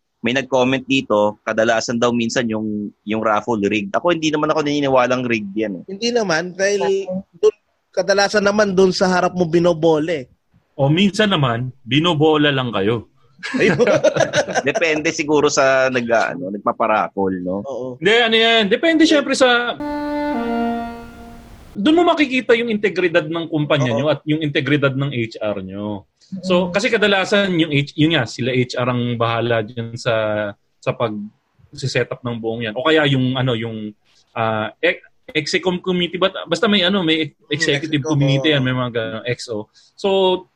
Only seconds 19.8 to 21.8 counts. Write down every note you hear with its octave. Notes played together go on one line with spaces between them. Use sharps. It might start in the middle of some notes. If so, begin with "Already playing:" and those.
Already playing: D4
A#3